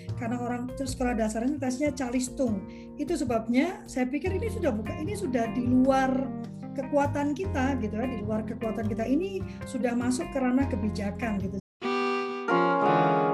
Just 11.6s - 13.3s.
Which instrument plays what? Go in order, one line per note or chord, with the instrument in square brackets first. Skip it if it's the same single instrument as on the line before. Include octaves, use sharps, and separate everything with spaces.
[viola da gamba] B3 G4
[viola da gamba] F3 [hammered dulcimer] C#4 F4 A#4
[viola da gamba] D3 E3 [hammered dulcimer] G#3 F#5